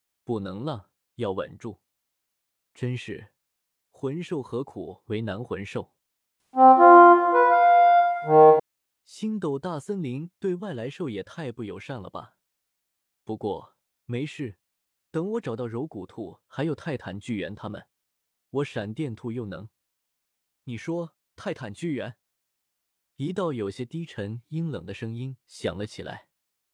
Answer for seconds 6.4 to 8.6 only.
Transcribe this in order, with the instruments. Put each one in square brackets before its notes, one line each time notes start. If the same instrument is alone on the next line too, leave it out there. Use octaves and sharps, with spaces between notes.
[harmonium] C4
F4
B4
F5
D#3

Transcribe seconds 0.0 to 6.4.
不能浪，要稳住。真是魂兽何苦为难魂兽？